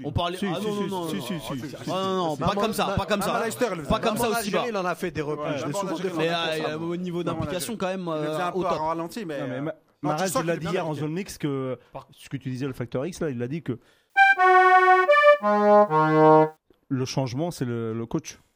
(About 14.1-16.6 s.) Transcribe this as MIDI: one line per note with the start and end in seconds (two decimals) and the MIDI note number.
14.17 14.32 79
14.38 15.04 66
15.09 15.33 74
15.43 15.82 56
15.89 16.43 51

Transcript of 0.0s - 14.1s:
On parlait. Si, ah si, non, si, non, non, si, non. si, si, si. Ah, non, non, pas Maman- comme ça, pas comme Maman ça. Leicester, le Pas comme ça aussi bas. Il en a fait des replis. Ouais, je l'ai souvent défendu. Mais euh, ça, au niveau Non, d'implication, quand même, Il le faisait euh, un au peu à top. ralenti, mais. Non, mais euh, Ma- non, tu Marais, sens il l'a qu'il est dit bien hier en impliqué. zone mix que ce que tu disais le facteur X là, il a dit que